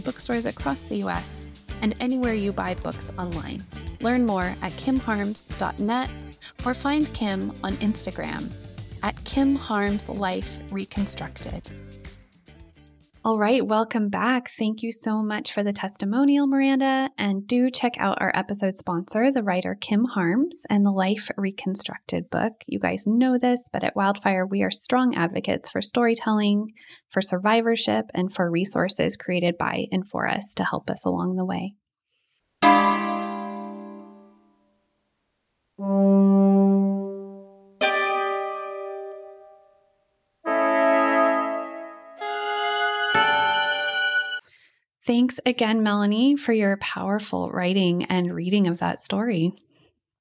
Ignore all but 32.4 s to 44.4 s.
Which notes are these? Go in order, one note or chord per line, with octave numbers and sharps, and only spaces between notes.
G#3 D4 E4 G4 F5
G3
G4 D5 D#5
A3 C#4 E4 C#5 D#5 E5
G#4 F5 F#6
A4 D5 G5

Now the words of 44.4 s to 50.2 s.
Thanks again, Melanie, for your powerful writing and reading of that story.